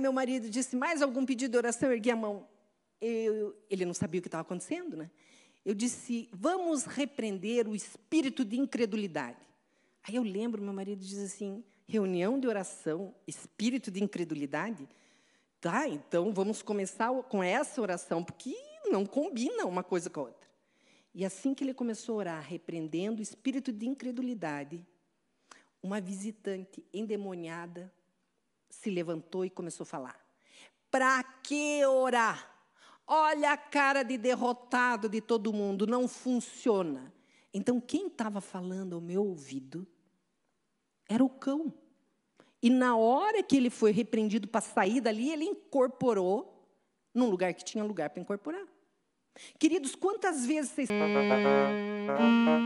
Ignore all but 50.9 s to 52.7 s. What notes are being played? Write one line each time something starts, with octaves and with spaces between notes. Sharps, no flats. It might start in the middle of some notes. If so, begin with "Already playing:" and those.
Already playing: G#3
D#3
C#3
C3
C#3
C#3
D3 A#3
D#3